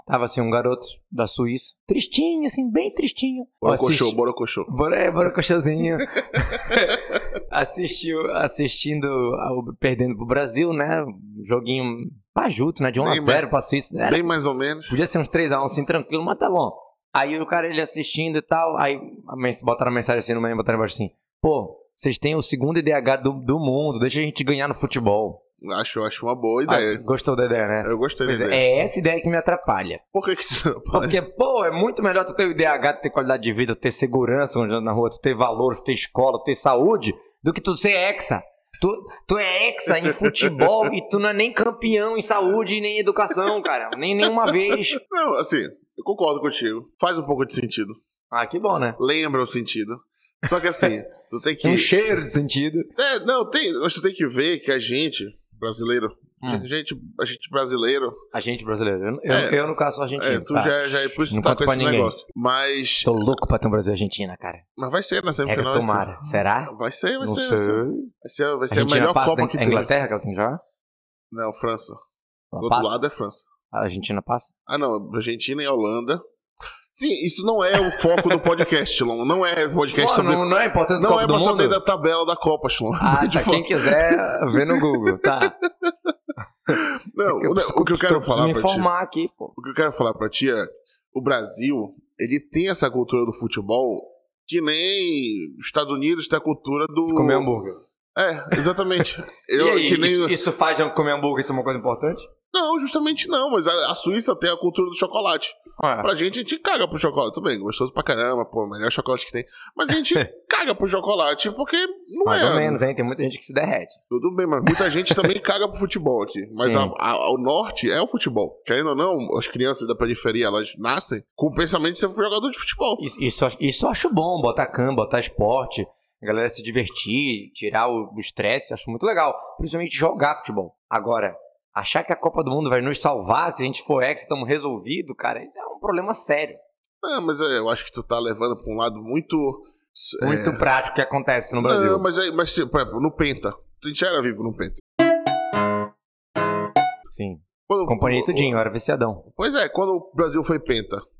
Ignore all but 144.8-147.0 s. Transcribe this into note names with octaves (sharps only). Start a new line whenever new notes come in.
E4
F#5
G#2 G#3
G#2 E3 G#3
F#5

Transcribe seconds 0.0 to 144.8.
Tava assim, um garoto da Suíça. Tristinho, assim, bem tristinho. Borocochô, borocochô. Bora, é, borocochôzinho. Assistiu, assistindo, ao- perdendo pro Brasil, né? Joguinho pajuto, né? De 1 a Bem 0 pra Suíça. Era- Bem mais ou menos. Podia ser uns 3x1 assim, tranquilo, mas tá bom. Aí o cara, ele assistindo e tal, aí botaram a mensagem assim no meio, botaram embaixo assim, pô, vocês têm o segundo IDH do, do mundo, deixa a gente ganhar no futebol. Acho, acho uma boa Ah, ideia. gostou da ideia, né? Eu gostei da Pois é, ideia. é essa ideia que me atrapalha. Por que que tu... Porque, pô, é muito melhor tu ter o IDH, tu ter qualidade de vida, tu ter segurança onde anda na rua, tu ter valores, tu ter escola, tu ter saúde, do que tu ser hexa. Tu, tu é hexa em futebol e tu não é nem campeão em saúde e nem em educação, cara. Nem nenhuma vez. Não, assim, eu concordo contigo. Faz um pouco de sentido. Ah, que bom, né? Lembra o sentido. Só que assim, tu tem que. Um cheiro de sentido. É, não, tem. Mas tu tem que ver que a gente, brasileiro, Hum. gente, a gente brasileiro. A gente brasileiro. Eu, É. eu no caso, sou argentino. É, tu tá? já, já é por isso que tá com esse ninguém. negócio. Mas. Tô louco pra ter um Brasil e Argentina, cara. Mas vai ser na É semifinal. ser. tomara. Será? Vai ser, vai Não ser. sei. Vai ser, vai ser, a Argentina melhor Copa tem- que é tem. Inglaterra que ela tem jogar? Não, França. Ela Do outro passa? lado é França. A Argentina passa? Ah, não. Argentina e Holanda. Sim, isso não é o foco do podcast, Lon. Não é podcast Pô, sobre. não, não é importante Não Copa é pra saber da tabela da Copa, Shlon. Ah, De tá. Quem quiser, vê no Google, tá? Não, o, preciso- o que eu quero falar me pra ti. informar aqui, pô. O que eu quero falar pra ti é. O Brasil, ele tem essa cultura do futebol que nem os Estados Unidos tem a cultura do. Comer hambúrguer. É, exatamente. e Eu, aí, nem... isso, isso faz comer hambúrguer ser uma coisa importante? Não, justamente não, mas a, a Suíça tem a cultura do chocolate. Pra gente, a gente caga pro chocolate. Tudo bem, gostoso pra caramba, pô, melhor chocolate que tem. Mas a gente caga pro chocolate porque não mais é. ou menos, hein? Tem muita gente que se derrete. Tudo bem, mas muita gente também caga pro futebol aqui. Mas a, a- ao norte é o futebol. Querendo ou não, as crianças da periferia, elas nascem com o pensamento de ser jogador de futebol. Isso, isso, eu acho- isso eu acho bom, botar cama, botar esporte, a galera se divertir, tirar o o estresse, acho muito legal. Principalmente jogar futebol. Agora, achar que a Copa do Mundo vai nos salvar, que se a gente for ex, estamos resolvidos, cara, isso é um problema sério. Ah, mas é, eu acho que tu tá levando pra um lado muito. é, Muito prático que acontece no Brasil. Não, mas, é, mas por exemplo, no Penta. Tu já era vivo no Penta.